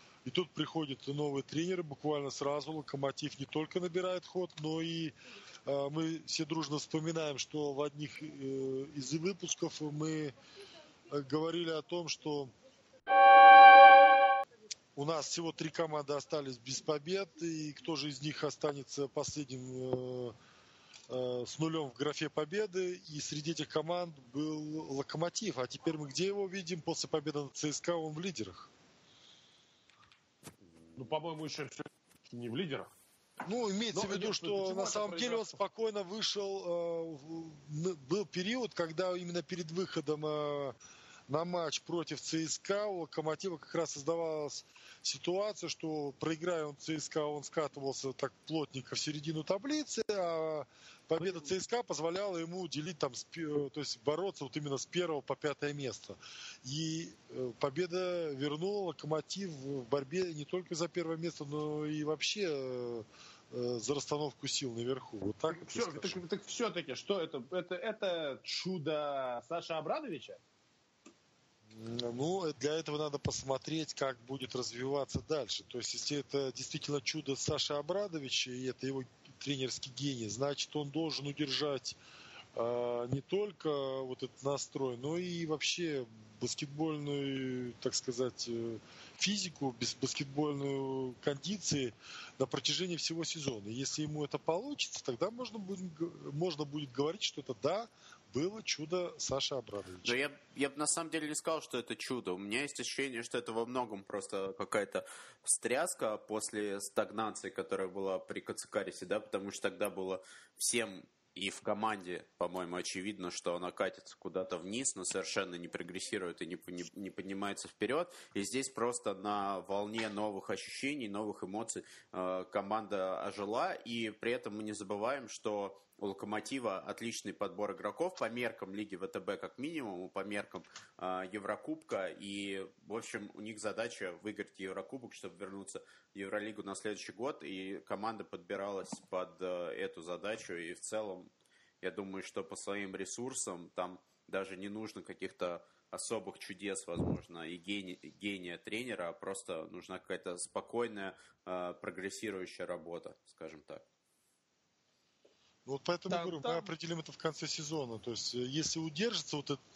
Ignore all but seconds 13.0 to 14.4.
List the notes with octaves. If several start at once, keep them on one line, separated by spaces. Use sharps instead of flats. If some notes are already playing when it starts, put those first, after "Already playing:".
C#5 G5